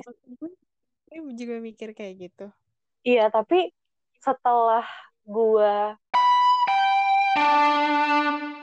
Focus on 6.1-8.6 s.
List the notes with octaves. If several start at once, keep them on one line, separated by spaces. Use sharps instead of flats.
B5
G5
D4